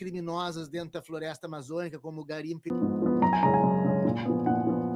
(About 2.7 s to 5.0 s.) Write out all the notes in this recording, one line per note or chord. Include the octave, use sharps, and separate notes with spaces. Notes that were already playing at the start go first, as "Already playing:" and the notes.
Already playing: F3 B3
G#2
F3 B3
F#2 A#5
G#5
C#3 G#3 C#4 A#5
G#5
F#2
C#3 G#3 C#4
A#2
F3 B3
A#2 F#5
F3 B3